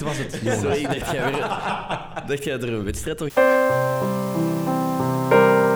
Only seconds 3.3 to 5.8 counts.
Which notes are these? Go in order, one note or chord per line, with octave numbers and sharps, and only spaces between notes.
C4 C5 D5
C3
G3
E3
C4
C3
G3 A#4 C5